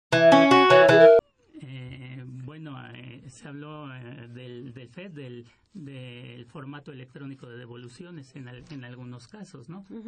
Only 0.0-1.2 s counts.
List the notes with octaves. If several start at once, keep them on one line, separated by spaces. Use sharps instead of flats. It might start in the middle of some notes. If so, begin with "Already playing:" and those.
E3
C#4
F#4
E3 C#5
E3 G#4
A#4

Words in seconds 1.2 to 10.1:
Eh, bueno, eh, se habló eh, del, del FED, del, del formato electrónico de devoluciones en, en algunos casos, ¿no?